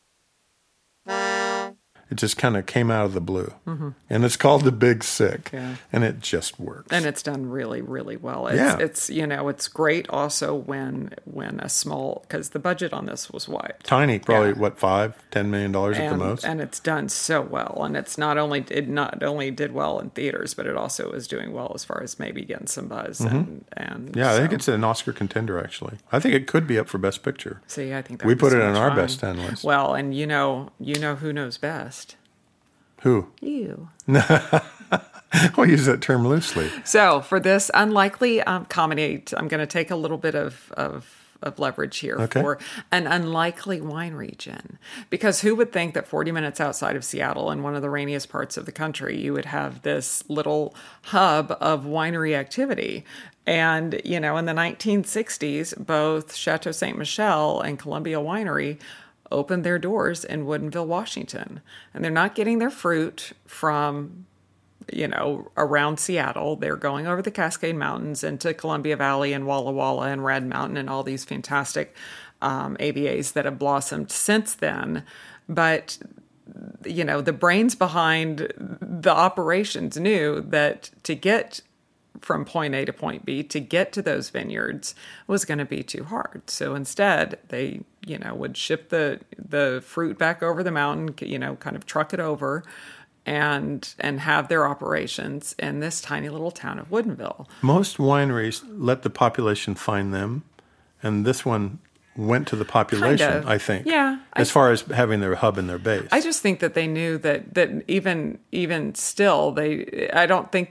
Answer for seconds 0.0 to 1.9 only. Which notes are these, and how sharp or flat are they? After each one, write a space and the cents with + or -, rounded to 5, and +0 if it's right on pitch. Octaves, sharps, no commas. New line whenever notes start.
G3 +0 A#3 +0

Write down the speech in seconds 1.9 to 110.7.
It just kind of came out of the blue, mm-hmm. and it's called The Big Sick, Yeah. and it just works. and it's done really really well it's, Yeah. it's you know it's great also when when a small because the budget on this was what Tiny, probably Yeah. what five, ten million dollars at the most. and it's done so well and it's not only it not only did well in theaters but it also is doing well as far as maybe getting some buzz and and Mm-hmm. yeah, I think it's an Oscar contender. Actually, I think it could be up for Best Picture. see i think that we put so it on much our fun. best 10 list. well and you know you know who knows best Who? you we'll use that term loosely. So for this unlikely um, comedy, I'm going to take a little bit of of, of leverage here Okay. for an unlikely wine region, because who would think that 40 minutes outside of Seattle, in one of the rainiest parts of the country, you would have this little hub of winery activity. And you know, in the 1960s, both Chateau Ste. Michelle and Columbia Winery opened their doors in Woodinville, Washington, and they're not getting their fruit from you know, around Seattle. They're going over the Cascade Mountains into Columbia Valley and Walla Walla and Red Mountain and all these fantastic um, AVAs that have blossomed since then. But you know, the brains behind the operations knew that to get from point A to point B to get to those vineyards was going to be too hard. So instead, they, you know, would ship the the fruit back over the mountain, you know, kind of truck it over and and have their operations in this tiny little town of Woodinville. Most wineries let the population find them, and this one went to the population. Kind of. I think. Yeah, As I- far as having their hub and their base. I just think that they knew that that even even still they I don't think